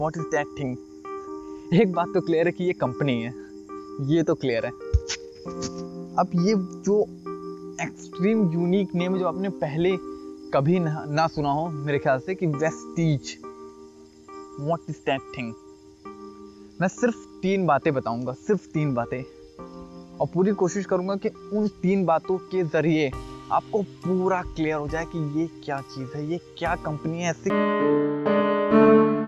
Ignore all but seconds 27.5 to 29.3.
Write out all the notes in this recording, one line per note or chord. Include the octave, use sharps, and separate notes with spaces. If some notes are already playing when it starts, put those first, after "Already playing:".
Already playing: G#3 D4
D3
G#3 D4
D3 A3